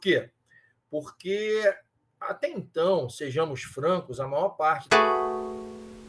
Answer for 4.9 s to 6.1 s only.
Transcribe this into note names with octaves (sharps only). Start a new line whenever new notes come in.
A3 F#4 G#4 B4 D5